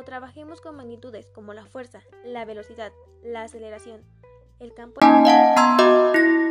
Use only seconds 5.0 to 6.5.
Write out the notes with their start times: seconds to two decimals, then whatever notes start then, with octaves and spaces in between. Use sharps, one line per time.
5.02 A#3 C#4 D#4 D#5 G#5 A5
5.25 D#5 F5 F#5 A5
5.56 B3 A#5 C6 E6 G#6
5.79 F#4 D#5 E5 D6
6.14 E4 A#6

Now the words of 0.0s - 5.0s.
trabajemos con magnitudes como la fuerza, la velocidad, la aceleración, el campo